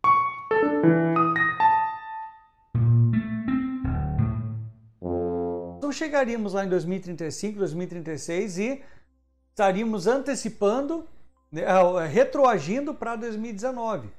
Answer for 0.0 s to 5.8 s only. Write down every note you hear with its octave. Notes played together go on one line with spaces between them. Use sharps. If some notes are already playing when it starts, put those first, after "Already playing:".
C#6
A4
D4
E3
D#6
A#6
A5
A#2
A3
C4
D1
A2
F2